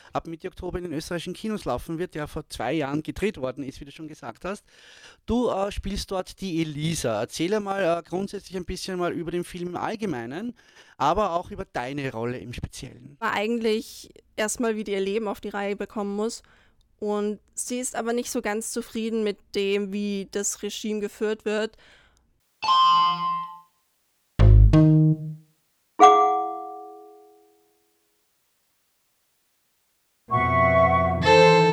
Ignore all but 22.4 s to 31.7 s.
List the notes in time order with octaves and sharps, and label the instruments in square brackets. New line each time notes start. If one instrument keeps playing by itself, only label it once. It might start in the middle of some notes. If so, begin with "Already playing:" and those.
[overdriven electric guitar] A5 C6
[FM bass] G#1
D#3
[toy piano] E4 G#4 F5 F#5 D6
[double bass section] F2 B2 [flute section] E5 F#5 C#6
[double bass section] D#3 E3 [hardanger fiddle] A4 [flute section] C5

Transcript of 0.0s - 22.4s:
ab Mitte Oktober in den österreichischen Kinos laufen wird, der vor zwei Jahren gedreht worden ist, wie du schon gesagt hast. Du äh, spielst dort die Elisa. Erzähle mal äh, grundsätzlich ein bisschen mal über den Film im Allgemeinen, aber auch über deine Rolle im Speziellen. War eigentlich erstmal, wie die ihr Leben auf die Reihe bekommen muss. Und sie ist aber nicht so ganz zufrieden mit dem, wie das Regime geführt wird.